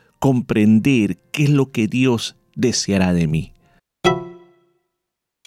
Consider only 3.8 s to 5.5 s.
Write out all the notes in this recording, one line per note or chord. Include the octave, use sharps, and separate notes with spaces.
F3 F#4 E5 B5